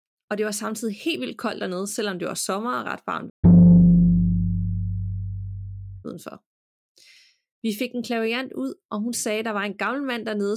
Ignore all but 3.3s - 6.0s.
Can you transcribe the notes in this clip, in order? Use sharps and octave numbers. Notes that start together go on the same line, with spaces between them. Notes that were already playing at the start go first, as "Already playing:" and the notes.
G1 G2 F3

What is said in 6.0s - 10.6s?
udenfor. Vi fik en klaviant ud, og hun sagde, at der var en gammel mand dernede,